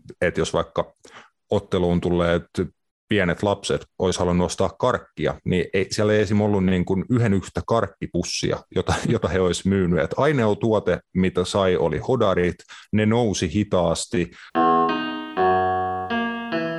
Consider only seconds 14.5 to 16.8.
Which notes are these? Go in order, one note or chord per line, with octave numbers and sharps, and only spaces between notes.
E2
D#4
F#2
A#3
E3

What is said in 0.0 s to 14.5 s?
että jos vaikka otteluun tulee pienet lapset olisi halunnut ostaa karkkia, niin ei, siellä ei esimerkiksi ollut niin kuin yhden yhtä karkkipussia, jota, jota he olisivat myyneet. Et ainoa tuote, mitä sai, oli hodarit, ne nousi hitaasti,